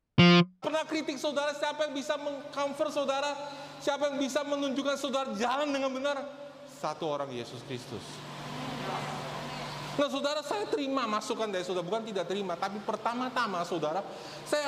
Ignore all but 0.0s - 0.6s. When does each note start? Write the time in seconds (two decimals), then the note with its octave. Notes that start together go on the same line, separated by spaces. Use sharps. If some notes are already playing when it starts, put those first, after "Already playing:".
0.19 F3